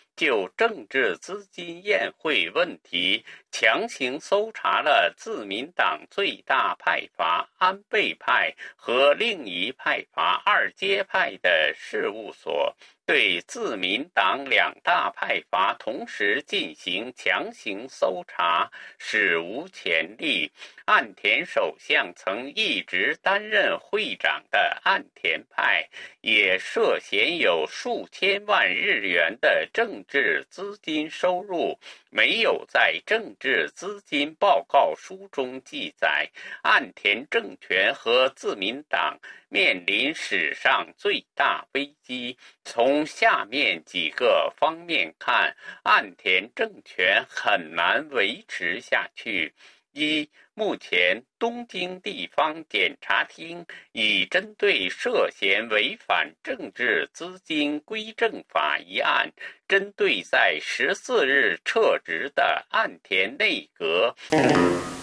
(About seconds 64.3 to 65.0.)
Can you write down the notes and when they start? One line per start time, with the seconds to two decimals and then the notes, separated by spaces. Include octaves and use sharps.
64.32 D#3
64.38 C#3
64.44 B2
64.49 D3
64.55 F2